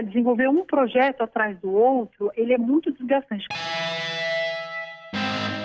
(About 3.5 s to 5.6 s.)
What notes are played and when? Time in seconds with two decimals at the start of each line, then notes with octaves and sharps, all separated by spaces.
3.51 E5 G#5
5.14 G#2 C4